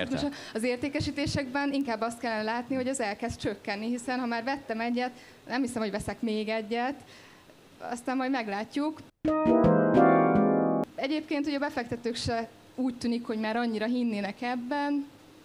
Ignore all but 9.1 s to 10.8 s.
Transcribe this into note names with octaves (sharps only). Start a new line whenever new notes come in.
D#4 D#5
A#3 E4 G4 B4
E3 G#3 B4 C5
C4 F#4 G4 D5 F5
G#3